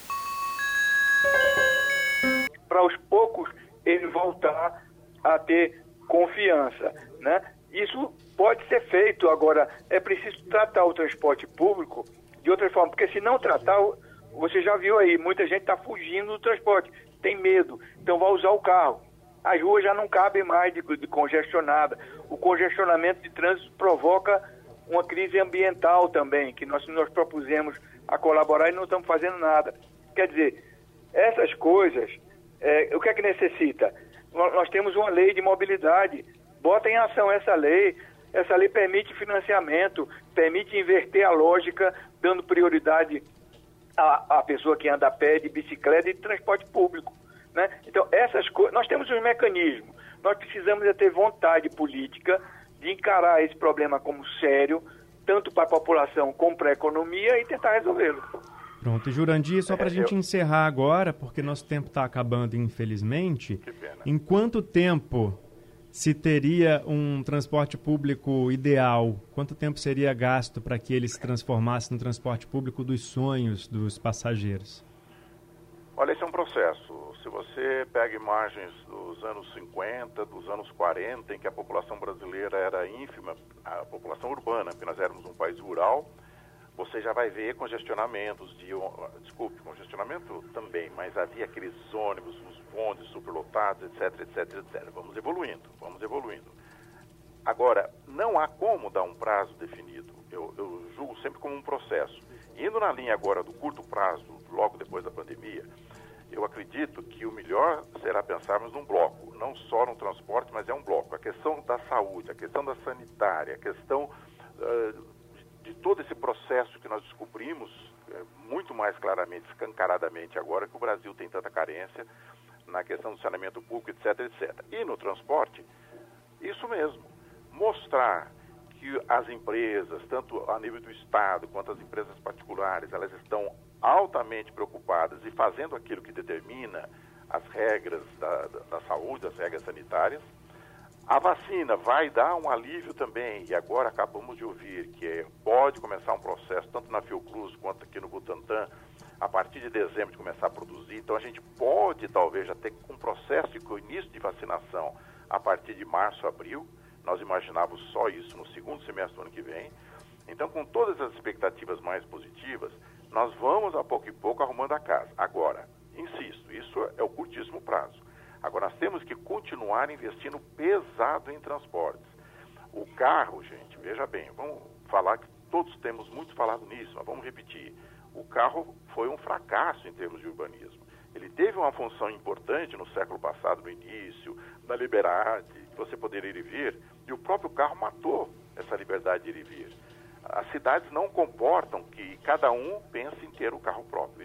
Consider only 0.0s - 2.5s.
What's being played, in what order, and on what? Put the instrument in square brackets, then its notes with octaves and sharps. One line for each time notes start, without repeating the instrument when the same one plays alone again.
[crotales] C#6
C#6
C#6
G#6
G#6
G#6
G#6
[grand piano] C#5 [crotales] G#6
[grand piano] C5
[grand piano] C#5 [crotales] F#7
[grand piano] C5 [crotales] G#6
[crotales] F#7
C#7
C#7
[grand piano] C4 [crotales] C#7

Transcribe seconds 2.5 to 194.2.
para aos poucos ele voltar a ter confiança, né? Isso pode ser feito, agora é preciso tratar o transporte público de outra forma, porque se não tratar, você já viu aí, muita gente está fugindo do transporte, tem medo, então vai usar o carro. As ruas já não cabem mais de, de congestionada. O congestionamento de trânsito provoca uma crise ambiental também, que nós nós propusemos a colaborar e não estamos fazendo nada. Quer dizer, essas coisas, é, o que é que necessita? Nós temos uma lei de mobilidade bota em ação essa lei. Essa lei permite financiamento, permite inverter a lógica, dando prioridade à, à pessoa que anda a pé, de bicicleta e de transporte público. Né? Então, essas coisas, nós temos os mecanismos, nós precisamos é ter vontade política de encarar esse problema como sério, tanto para a população como para a economia, e tentar resolvê-lo. Pronto, e Jurandir, só para a é, gente eu... encerrar agora, porque nosso tempo está acabando, infelizmente. Em quanto tempo se teria um transporte público ideal, quanto tempo seria gasto para que ele se transformasse no transporte público dos sonhos dos passageiros? Olha, esse é um processo. Se você pega imagens dos anos 50, dos anos 40, em que a população brasileira era ínfima, a população urbana, nós éramos um país rural, você já vai ver congestionamentos de. Desculpe, congestionamento também, mas havia aqueles ônibus, os bondes superlotados, etc, etc, etc. Vamos evoluindo, vamos evoluindo. Agora, não há como dar um prazo definido. Eu, eu julgo sempre como um processo. Indo na linha agora do curto prazo, logo depois da pandemia, eu acredito que o melhor será pensarmos num bloco, não só no transporte, mas é um bloco. A questão da saúde, a questão da sanitária, a questão uh, de todo esse processo que nós descobrimos é, muito mais claramente, escancaradamente agora, que o Brasil tem tanta carência na questão do saneamento público, etc, etc. E no transporte, isso mesmo, mostrar que as empresas, tanto a nível do Estado quanto as empresas particulares, elas estão altamente preocupadas e fazendo aquilo que determina as regras da, da, da saúde, as regras sanitárias, a vacina vai dar um alívio também, e agora acabamos de ouvir que pode começar um processo, tanto na Fiocruz quanto aqui no Butantan, a partir de dezembro de começar a produzir. Então a gente pode talvez já ter um processo de início de vacinação a partir de março, abril. Nós imaginávamos só isso no segundo semestre do ano que vem. Então, com todas as expectativas mais positivas, nós vamos a pouco e pouco arrumando a casa. Agora, insisto, isso é o curtíssimo prazo. Agora, nós temos que continuar investindo pesado em transportes. O carro, gente, veja bem, vamos falar que todos temos muito falado nisso, mas vamos repetir. O carro foi um fracasso em termos de urbanismo. Ele teve uma função importante no século passado, no início, na liberdade, de você poder ir e vir, e o próprio carro matou essa liberdade de ir e vir. As cidades não comportam que cada um pense em ter o carro próprio.